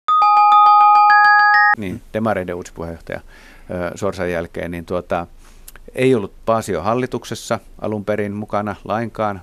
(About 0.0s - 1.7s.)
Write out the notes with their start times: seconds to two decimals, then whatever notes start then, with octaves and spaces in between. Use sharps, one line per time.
0.08 D#6
0.22 G#5
0.37 G#5
0.52 D#6
0.66 G#5
0.81 G#5
0.95 G#5
1.10 G#6
1.25 G#6
1.39 G#6
1.54 A#6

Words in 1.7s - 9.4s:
niin, demareiden uusi puheenjohtaja Sorsan jälkeen, niin tuota, ei ollut Paasio hallituksessa alun perin mukana lainkaan,